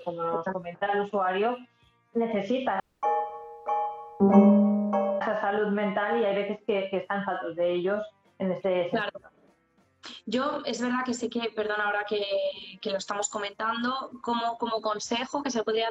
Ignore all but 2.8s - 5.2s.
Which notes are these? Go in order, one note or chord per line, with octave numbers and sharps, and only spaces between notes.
A#4 D#5 G#5 C#6
A#4 D#5 G#5 C#6
G3
G#3 A#4 D5 G5 A#5 C#6
A#4 D5 G5 A#5 C#6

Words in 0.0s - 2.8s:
como nos comenta el usuario, necesita